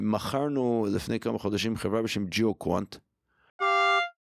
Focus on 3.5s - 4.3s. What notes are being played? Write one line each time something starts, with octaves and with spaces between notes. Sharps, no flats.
G4 F5